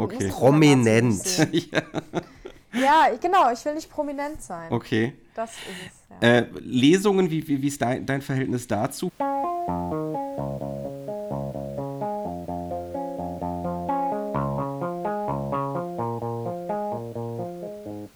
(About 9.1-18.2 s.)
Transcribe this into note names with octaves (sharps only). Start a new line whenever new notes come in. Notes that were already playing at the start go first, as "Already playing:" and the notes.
C#4
F4
F2
D#3
C#4
C#2
C#2
C#3
G#3
C#2
C#2
C#3
G#3
F2
F2
F3
C#4
F2
F2
F3
C#4
G#3
C#2
C#3
F3
G#3
C#2
C#3
F3
A#2
A#2
F3
G#3
A#2
A#2
F3
G#3
G#2